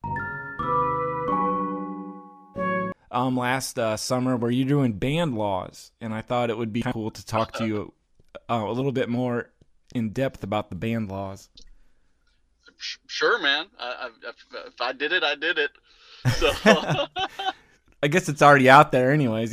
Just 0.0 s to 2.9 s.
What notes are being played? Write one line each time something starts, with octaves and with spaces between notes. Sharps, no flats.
G1 B2 A#5
C#3 F6 A6
D#2 C3 B4 D6 E6
F#3 G3 D4 G#5 C#6
A1 F#3 C#5